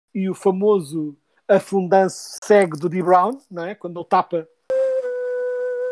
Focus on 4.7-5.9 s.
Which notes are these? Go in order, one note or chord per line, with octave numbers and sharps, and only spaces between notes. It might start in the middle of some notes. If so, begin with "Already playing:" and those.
Already playing: C5
B4